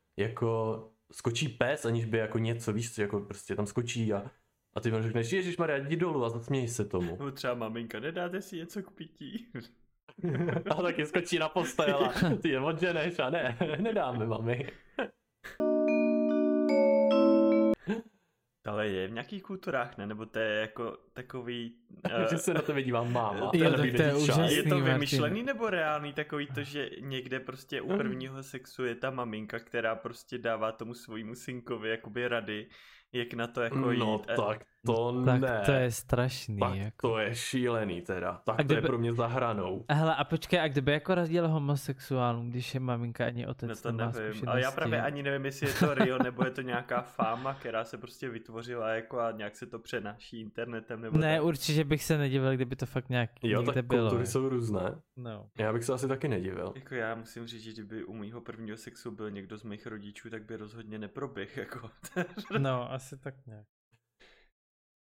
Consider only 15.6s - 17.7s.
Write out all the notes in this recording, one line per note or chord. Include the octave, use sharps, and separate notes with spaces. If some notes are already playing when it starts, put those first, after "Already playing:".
Already playing: A#3 D4 F#4 D#5
A#3
D4 F#4
A3 C#5
C4 E4
A3